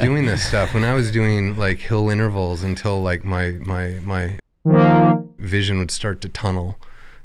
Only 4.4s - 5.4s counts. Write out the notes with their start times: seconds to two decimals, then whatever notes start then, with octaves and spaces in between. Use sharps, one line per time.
4.65 D#3
4.68 F3
4.72 A#3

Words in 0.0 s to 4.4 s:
doing this stuff, when I was doing like hill intervals until like my my my